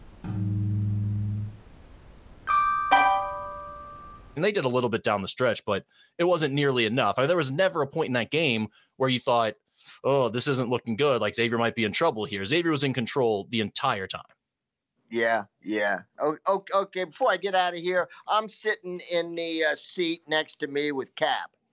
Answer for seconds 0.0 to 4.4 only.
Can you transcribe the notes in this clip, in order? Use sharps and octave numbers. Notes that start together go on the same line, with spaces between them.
B1 G#2
D6 D#6 G6
D5 G5 B5